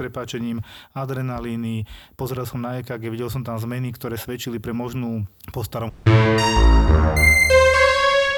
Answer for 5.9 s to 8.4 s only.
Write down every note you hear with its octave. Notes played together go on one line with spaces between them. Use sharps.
A2
A#5
A1
D#2
C7
C5
C#5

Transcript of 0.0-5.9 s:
prepáčením, adrenalíny, pozrel som na EKG, videl som tam zmeny zmeny, ktoré svedčili pre možnú, po starom